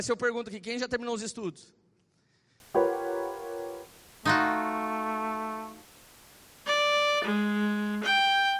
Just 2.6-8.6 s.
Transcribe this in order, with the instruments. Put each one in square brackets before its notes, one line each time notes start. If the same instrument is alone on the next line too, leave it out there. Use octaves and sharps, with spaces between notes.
[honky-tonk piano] F4 G4 A#4 B4 C#5 F#5
[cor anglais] A3 [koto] D#4 F4 F#4
[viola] D5
G#3
G5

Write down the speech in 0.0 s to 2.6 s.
se eu pergunto aqui, quem já terminou os estudos?